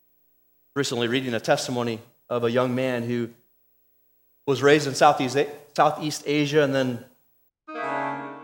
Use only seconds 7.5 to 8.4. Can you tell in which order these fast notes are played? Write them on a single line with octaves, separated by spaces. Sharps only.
D#4 A#3 A3 C#3 D4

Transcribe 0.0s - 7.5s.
Recently, reading a testimony of a young man who was raised in Southeast, Southeast Asia and then